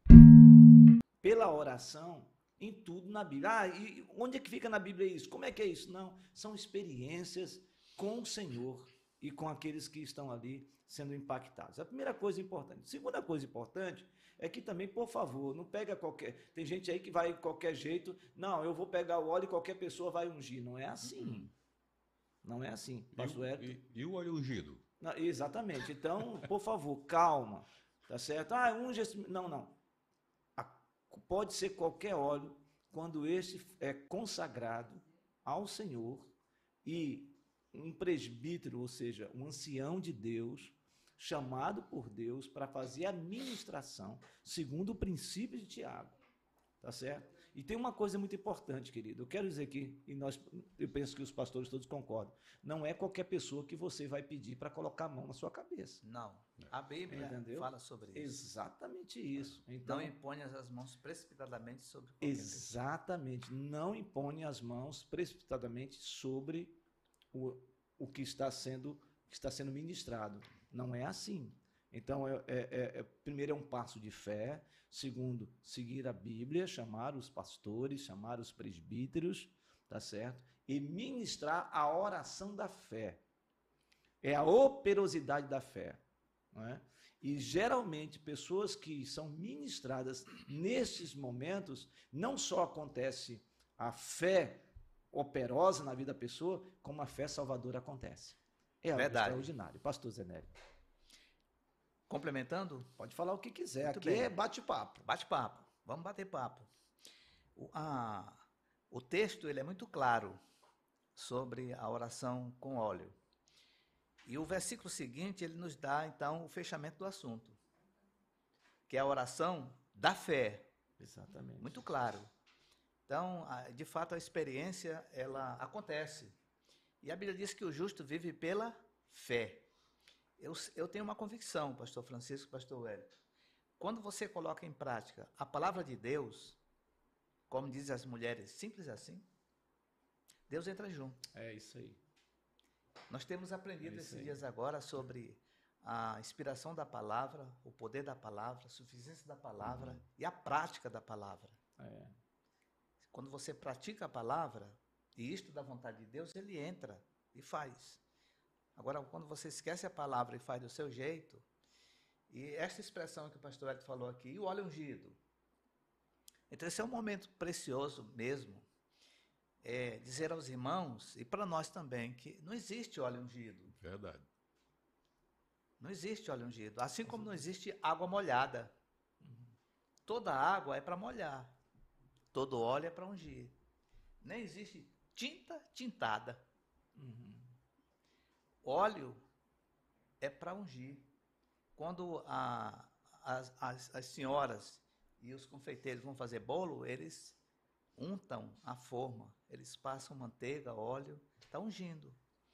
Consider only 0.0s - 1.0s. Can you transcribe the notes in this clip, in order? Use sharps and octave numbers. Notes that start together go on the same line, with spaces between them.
D#3 A#3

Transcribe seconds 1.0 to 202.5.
pela oração em tudo na Bíblia. Ah, e onde é que fica na Bíblia isso? Como é que é isso? Não, são experiências com o Senhor e com aqueles que estão ali sendo impactados. A primeira coisa importante. Segunda coisa importante é que também, por favor, não pega qualquer. Tem gente aí que vai de qualquer jeito. Não, eu vou pegar o óleo e qualquer pessoa vai ungir. Não é assim. Não é assim. E, Pastor o- Hélio. e- e o óleo ungido? Não, exatamente. Então, por favor, calma. Tá certo? Ah, unge esse. Não, não. A- Pode ser qualquer óleo quando este é consagrado ao Senhor e um presbítero, ou seja, um ancião de Deus, chamado por Deus para fazer a ministração, segundo o princípio de Tiago. Tá certo? E tem uma coisa muito importante, querido. Eu quero dizer aqui, e nós, eu penso que os pastores todos concordam. Não é qualquer pessoa que você vai pedir para colocar a mão na sua cabeça. Não. A Bíblia Entendeu? fala sobre isso. Exatamente isso. Então, Não imponha as mãos precipitadamente sobre qualquer pessoa. exatamente. Não impõe as mãos precipitadamente sobre o, o que está sendo que está sendo ministrado. Não é assim. Então, é, é- é- é- primeiro é um passo de fé. Segundo, seguir a Bíblia, chamar os pastores, chamar os presbíteros, tá certo? E ministrar a oração da fé. É a operosidade da fé. Não é? E geralmente pessoas que são ministradas nesses momentos, não só acontece a fé operosa na vida da pessoa, como a fé salvadora acontece. É algo Verdade. extraordinário. Pastor Zenélio, Complementando, pode falar o que quiser. Muito Aqui bem. é bate-papo. bate papo. Vamos bater papo. O, a- o texto ele é muito claro sobre a oração com óleo. E o versículo seguinte ele nos dá então o fechamento do assunto, que é a oração da fé. Exatamente. Muito claro. Então, de fato, a experiência ela acontece. E a Bíblia diz que o justo vive pela fé. Eu, eu tenho uma convicção, pastor Francisco, pastor Hélio. Quando você coloca em prática a palavra de Deus, como dizem as mulheres, simples assim, Deus entra junto. É isso aí. Nós temos aprendido É esses aí. dias agora sobre a inspiração da palavra, o poder da palavra, a suficiência da palavra Uhum. e a prática da palavra. É. Quando você pratica a palavra e isto da vontade de Deus, ele entra e faz. Agora, quando você esquece a palavra e faz do seu jeito, e esta expressão que o pastor Hélio falou aqui, e o óleo ungido. Então, esse é um momento precioso mesmo, é dizer aos irmãos, e para nós também, que não existe óleo ungido. Verdade. Não existe óleo ungido. Assim como não existe água molhada. Toda água é para molhar. Todo óleo é para ungir. Nem existe tinta tintada. Óleo é para ungir. Quando a- as, as- as senhoras e os confeiteiros vão fazer bolo, eles untam a forma, eles passam manteiga, óleo, está ungindo.